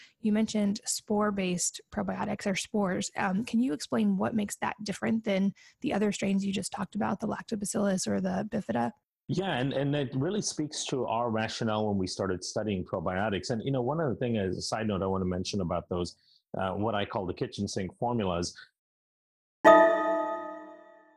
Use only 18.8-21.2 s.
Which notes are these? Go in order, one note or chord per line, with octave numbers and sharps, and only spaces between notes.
D#4 F4 D#5 E5 D#6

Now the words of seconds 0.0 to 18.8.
you mentioned spore based probiotics or spores. Um, can you explain what makes that different than the other strains you just talked about, the lactobacillus or the bifido? Yeah, and, and it really speaks to our rationale when we started studying probiotics. And, you know, one other thing as a side note I want to mention about those, uh, what I call the kitchen sink formulas,